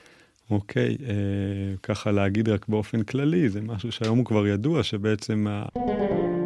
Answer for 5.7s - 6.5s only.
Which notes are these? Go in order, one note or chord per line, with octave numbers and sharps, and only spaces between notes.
B3
G#3
G3
D3 F3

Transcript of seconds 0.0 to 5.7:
אוקיי, אה, ככה להגיד רק באופן כללי, זה משהו שהיום הוא כבר ידוע, שבעצם